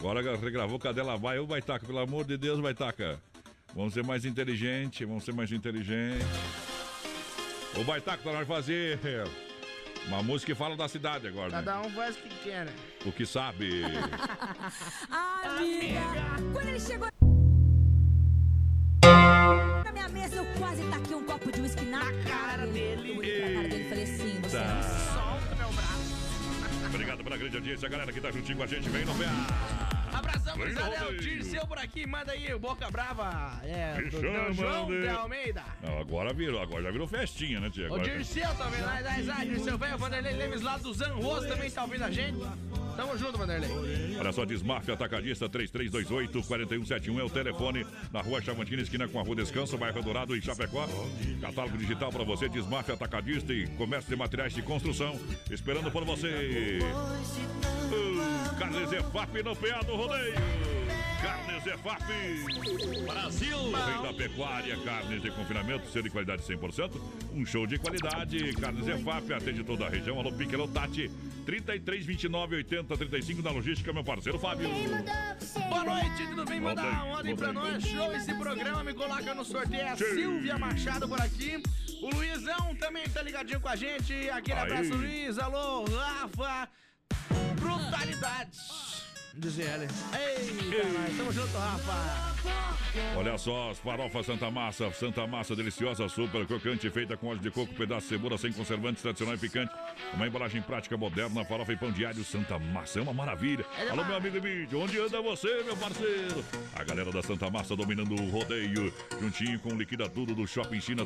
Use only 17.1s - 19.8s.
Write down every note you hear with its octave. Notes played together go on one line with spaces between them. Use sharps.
E2 G2 B2
F3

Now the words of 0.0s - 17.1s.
Agora regravou Cadela Vai. Ô, Baitaca, pelo amor de Deus, Baitaca. Vamos ser mais inteligentes, vamos ser mais inteligentes. O Baitaca tá na hora de fazer uma música que fala da cidade agora, né? Cada um faz o que quer, né? O que sabe. Amiga, quando ele chegou